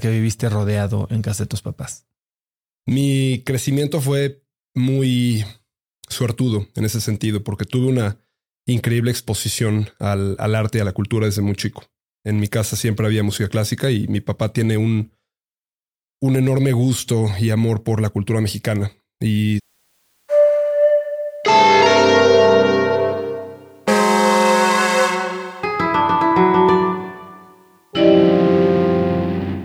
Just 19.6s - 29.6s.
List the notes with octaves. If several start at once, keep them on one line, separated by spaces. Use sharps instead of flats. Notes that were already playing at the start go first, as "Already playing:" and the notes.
D5
G2 C3 A3 G#4 A5
A#4 A#5
F#3 G#3 C5
G#4
E4
D4
D4
E4
F#3
D4
D5
C2 F#2 F3 E4 G4 D5 D#5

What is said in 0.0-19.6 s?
que viviste rodeado en casa de tus papás. Mi crecimiento fue muy suertudo en ese sentido, porque tuve una increíble exposición al, arte y a la cultura desde muy chico. En mi casa siempre había música clásica y mi papá tiene un, un enorme gusto y amor por la cultura mexicana. Y